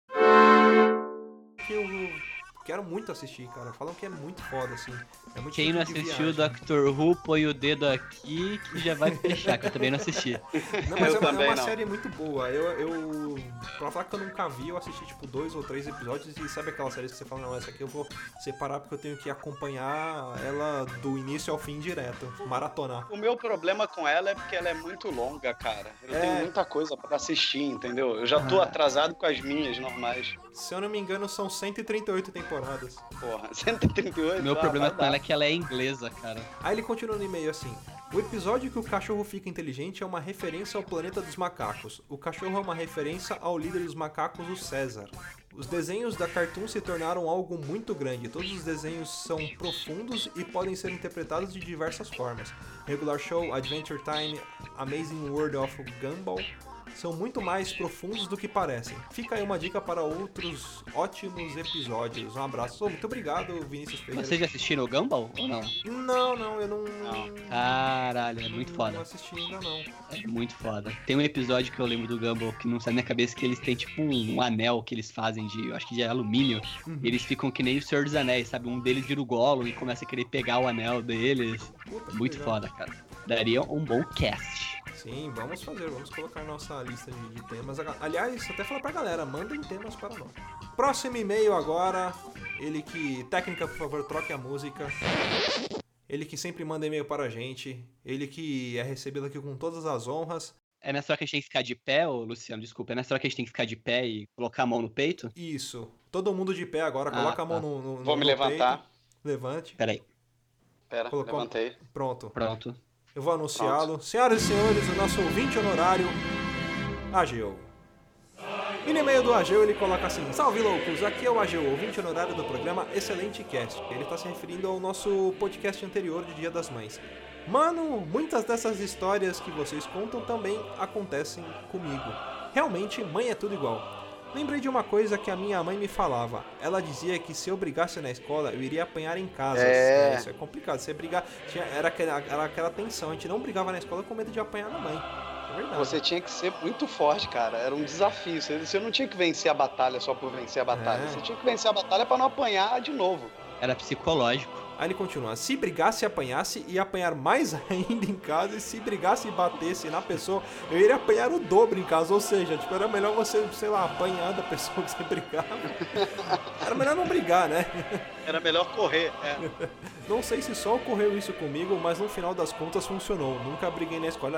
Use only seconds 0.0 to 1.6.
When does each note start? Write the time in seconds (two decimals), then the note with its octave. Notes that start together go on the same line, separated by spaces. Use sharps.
0.17 A3 D4 F#4 A4 C5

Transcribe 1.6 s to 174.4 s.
que eu quero muito assistir, cara. Falam que é muito foda, assim. É muito Quem não assistiu viagem. Doctor Who, põe o dedo aqui que já vai fechar, que eu também não assisti. Não, mas Eu é, uma- é uma série muito boa. Eu, eu. Pra falar que eu nunca vi, eu assisti tipo dois ou três episódios e sabe aquela série que você fala, não, essa aqui eu vou separar porque eu tenho que acompanhar ela do início ao fim direto. Maratonar. O meu problema com ela é porque ela é muito longa, cara. Eu É. tenho muita coisa pra assistir, entendeu? Eu já tô Ah. atrasado com as minhas normais. Se eu não me engano, são 138 temporadas. Porra, 138. Meu ah, problema com ela é que ela é inglesa, cara. Aí ele continua no e-mail assim: O episódio que o cachorro fica inteligente é uma referência ao planeta dos macacos. O cachorro é uma referência ao líder dos macacos, o César. Os desenhos da Cartoon se tornaram algo muito grande. Todos os desenhos são profundos e podem ser interpretados de diversas formas. Regular Show, Adventure Time, Amazing World of Gumball são muito mais profundos do que parecem. Fica aí uma dica para outros ótimos episódios. Um abraço. Oh, muito obrigado, Vinícius Ferreira. Vocês já assistiram o Gumball ou não? Não, não, eu não. Caralho, é muito Não foda. assisti ainda não. É muito foda. Tem um episódio que eu lembro do Gumball que não sai na minha cabeça que eles têm tipo um, um anel que eles fazem de, eu acho que de alumínio. Uhum. E eles ficam que nem o Senhor dos Anéis, sabe? Um deles vira o Gollum e começa a querer pegar o anel deles. Puta, Muito legal. foda, cara. Daria um bom cast. Sim, vamos fazer, vamos colocar nossa lista de, de temas. Aliás, até falar pra galera, mandem temas para nós. Próximo e-mail agora, ele que. Técnica, por favor, troque a música. Ele que sempre manda e-mail para a gente. Ele que é recebido aqui com todas as honras. É nessa hora que a gente tem que ficar de pé, ô Luciano, desculpa. É nessa hora que a gente tem que ficar de pé e colocar a mão no peito? Isso. Todo mundo de pé agora, Ah, coloca a mão tá. no, no, Vou no me levantar. peito. Levante. Peraí, Pera, Colocou- levantei. Pronto. pronto. Eu vou anunciá-lo. Senhoras e senhores, o nosso ouvinte honorário, Ageu. E no e-mail do Ageu ele coloca assim: Salve loucos, aqui é o Ageu, ouvinte honorário do programa Excelente Cast. Ele está se referindo ao nosso podcast anterior de Dia das Mães. Mano, muitas dessas histórias que vocês contam também acontecem comigo. Realmente, mãe é tudo igual. Lembrei de uma coisa que a minha mãe me falava. Ela dizia que se eu brigasse na escola, eu iria apanhar em casa. É. Isso é complicado. Você brigar. tinha- era, aquela, era aquela tensão. A gente não brigava na escola com medo de apanhar na mãe. É verdade. Você tinha que ser muito forte, cara. Era um desafio. Você, você não tinha que vencer a batalha só por vencer a batalha. É. Você tinha que vencer a batalha pra não apanhar de novo. Era psicológico. Aí ele continua: se brigasse e apanhasse, ia apanhar mais ainda em casa. E se brigasse e batesse na pessoa, eu iria apanhar o dobro em casa. Ou seja, tipo, era melhor você, sei lá, apanhar da pessoa que você brigava. Era melhor não brigar, né? Era melhor correr. É. Não sei se só ocorreu isso comigo, mas no final das contas funcionou. Nunca briguei na escola.